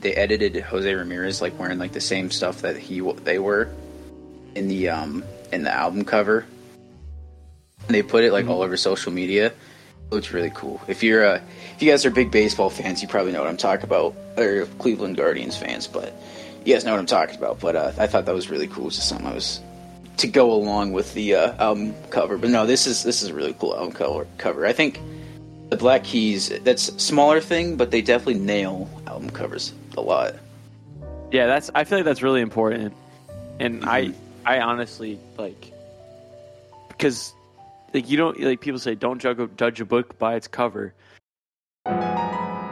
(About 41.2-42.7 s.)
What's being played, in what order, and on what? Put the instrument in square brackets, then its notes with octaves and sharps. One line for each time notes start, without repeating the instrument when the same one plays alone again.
[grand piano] F#2 F3 G#3 B3 F#5
G#5
A#5
B5